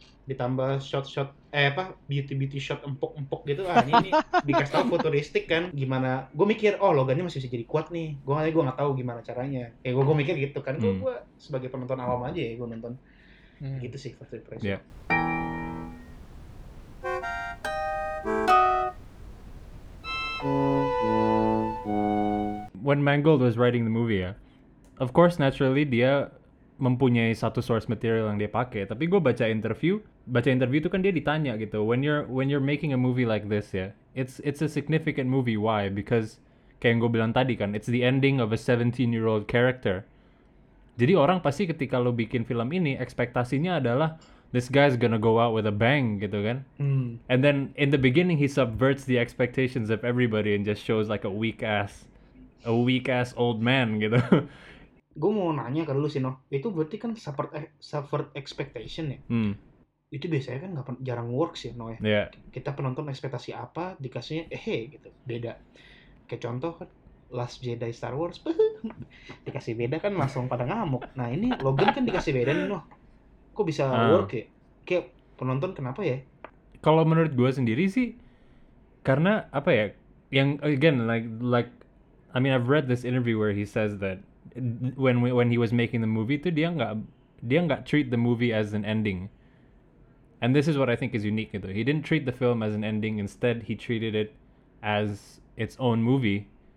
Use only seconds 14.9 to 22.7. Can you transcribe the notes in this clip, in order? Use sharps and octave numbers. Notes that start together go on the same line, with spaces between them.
E1 E3 G5 A#5 A#6 D7
F#4 C5 G5
F5 G5 A#5
D#5 G5
A3 E4 G4
F#4 D#5 E5
C6 E6
C#3 B4 A5
A2
G#2 F#5